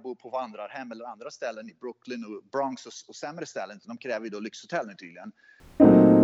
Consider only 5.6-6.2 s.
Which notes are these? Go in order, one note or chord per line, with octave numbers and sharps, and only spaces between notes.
A#2 F#3 A3 C4 D#4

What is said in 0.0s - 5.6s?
bo på vandrarhem eller andra ställen i Brooklyn och Bronx och, och sämre ställen. De kräver ju då lyxhotell nu tydligen.